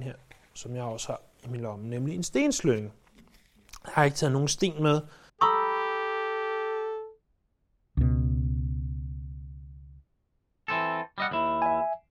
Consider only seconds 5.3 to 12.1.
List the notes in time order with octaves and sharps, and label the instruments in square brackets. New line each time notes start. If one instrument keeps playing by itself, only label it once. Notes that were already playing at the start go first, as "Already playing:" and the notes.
[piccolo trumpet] G4 [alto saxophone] A4 [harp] A#5 B5 [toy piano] C#6 D#6 E6
[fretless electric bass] C#2 B2
[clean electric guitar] E3 C4 A4
G3 D#5 F#5
D#2 E4
[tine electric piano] E5 G#5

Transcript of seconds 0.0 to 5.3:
her, som jeg også har i min lomme, nemlig en stenslynge. Jeg har ikke taget nogen sten med.